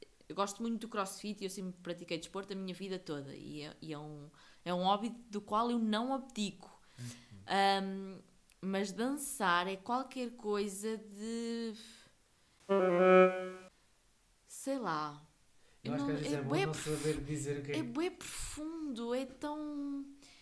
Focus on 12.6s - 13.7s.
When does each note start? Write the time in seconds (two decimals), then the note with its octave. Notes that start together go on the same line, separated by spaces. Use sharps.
12.70 G3
12.80 F#3
12.89 F3
12.99 F#3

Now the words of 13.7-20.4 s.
Sei lá. Eu Eu acho que não- às vezes é, é bom não saber dizer o que é É bué profundo, é tão.